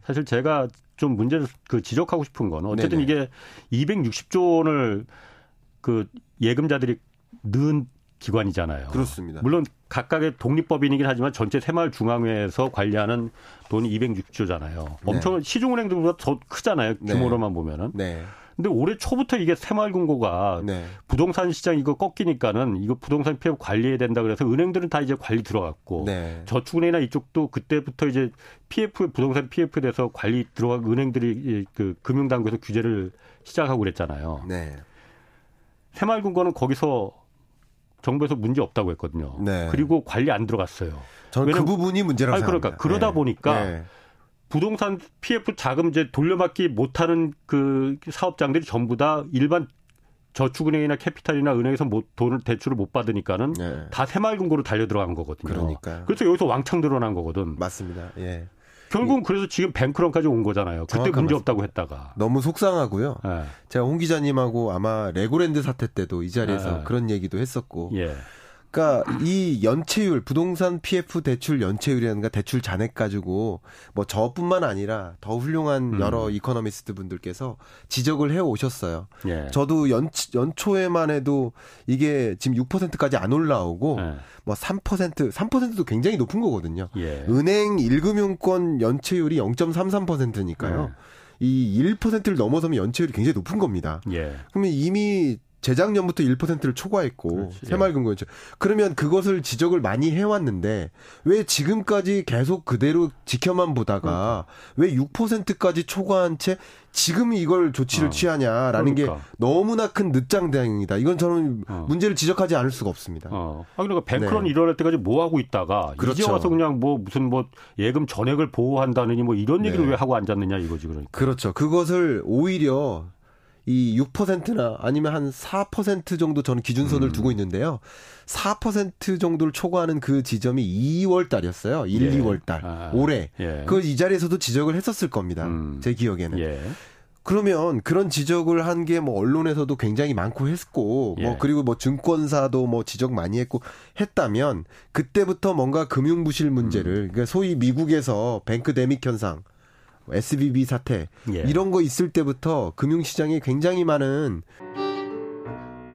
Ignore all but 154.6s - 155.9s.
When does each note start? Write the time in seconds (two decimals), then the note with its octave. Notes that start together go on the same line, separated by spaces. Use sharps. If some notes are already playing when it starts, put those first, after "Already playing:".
Already playing: G2 F#3
154.75 D3 G4
155.10 A3
155.45 B1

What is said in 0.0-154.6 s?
사실 제가 좀 문제를 그 지적하고 싶은 건 어쨌든 네네. 이게 260조 원을 그 예금자들이 넣은 기관이잖아요. 그렇습니다. 물론 각각의 독립법인이긴 하지만 전체 새마을 중앙회에서 관리하는 돈이 260조잖아요. 네. 엄청 시중은행들보다 더 크잖아요. 네. 규모로만 네. 보면은. 네. 근데 올해 초부터 이게 새마을금고가 네. 부동산 시장 이거 꺾이니까는 이거 부동산 피해 관리해야 된다 그래서 은행들은 다 이제 관리 들어갔고 네. 저축은행이나 이쪽도 그때부터 이제 PF 부동산 PF에 대해서 관리 들어가 은행들이 그 금융당국에서 규제를 시작하고 그랬잖아요. 네. 새마을금고는 거기서 정부에서 문제 없다고 했거든요. 네. 그리고 관리 안 들어갔어요. 저는 그 부분이 문제라고 생각합니다. 그러니까 그러다 네. 보니까 네. 부동산 PF 자금제 돌려받지 못하는 그 사업장들이 전부 다 일반 저축은행이나 캐피탈이나 은행에서 못, 돈을 대출을 못 받으니까는 네. 다 새마을금고로 달려 들어간 거거든요. 그러니까 그래서 여기서 왕창 드러난 거거든. 맞습니다. 예. 결국은 그래서 지금 뱅크런까지 온 거잖아요. 그때 문제 없다고 했다가. 너무 속상하고요. 네. 제가 홍 기자님하고 아마 레고랜드 사태 때도 이 자리에서 네. 그런 얘기도 했었고. 예. 그러니까 이 연체율 부동산 PF 대출 연체율이라든가 대출 잔액 가지고 뭐 저뿐만 아니라 더 훌륭한 음. 여러 이코노미스트 분들께서 지적을 해 오셨어요. 예. 저도 연 연초에만 해도 이게 지금 6%까지 안 올라오고 예. 뭐 3% 3%도 굉장히 높은 거거든요. 예. 은행 1금융권 연체율이 0.33%니까요. 이 1%를 넘어서면 연체율이 굉장히 높은 겁니다. 예. 그러면 이미 재작년부터 1%를 초과했고 새마을금고연체 그러면 그것을 지적을 많이 해왔는데 왜 지금까지 계속 그대로 지켜만 보다가 그러니까. 왜 6%까지 초과한 채 지금 이걸 조치를 어. 취하냐라는 그러니까. 게 너무나 큰 늦장 대응이다. 이건 저는 어. 문제를 지적하지 않을 수가 없습니다. 어. 아 그러니까 뱅크런 네. 일어날 때까지 뭐 하고 있다가 그렇죠. 이제 와서 그냥 뭐 무슨 뭐 예금 전액을 보호한다느니 뭐 이런 얘기를 네. 왜 하고 앉았느냐 이거지 그러니까. 그렇죠. 그것을 오히려 이 6%나 아니면 한 4% 정도 저는 기준선을 음. 두고 있는데요. 4% 정도를 초과하는 그 지점이 2월 달이었어요. 1, 예. 2월 달. 아. 올해. 예. 그걸 이 자리에서도 지적을 했었을 겁니다. 음. 제 기억에는. 예. 그러면 그런 지적을 한 게 뭐 언론에서도 굉장히 많고 했고 뭐 예. 뭐 그리고 뭐 증권사도 뭐 지적 많이 했고 했다면 그때부터 뭔가 금융 부실 문제를 음. 그러니까 소위 미국에서 뱅크데믹 현상 SBB 사태 예. 이런 거 있을 때부터 금융시장에 굉장히 많은